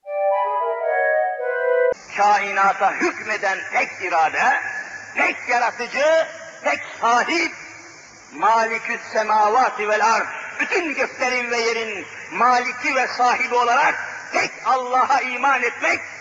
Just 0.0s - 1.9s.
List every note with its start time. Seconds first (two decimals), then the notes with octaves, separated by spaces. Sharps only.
0.05 D5 G5
0.31 G#5 B5
0.44 G#4
0.59 A#4 E5
0.80 C#5 D#5 F#5
1.38 B4 C5 E5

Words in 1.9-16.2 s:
kainata hükmeden tek irade, tek yaratıcı, tek sahip, Malikü semavati vel ard, bütün göklerin ve yerin maliki ve sahibi olarak tek Allah'a iman etmek